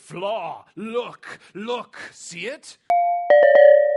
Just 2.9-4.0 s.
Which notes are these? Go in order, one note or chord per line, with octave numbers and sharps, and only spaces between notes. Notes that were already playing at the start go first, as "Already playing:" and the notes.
Already playing: F5
D5
C#5
D5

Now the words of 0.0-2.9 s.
flaw. Look, look, see it,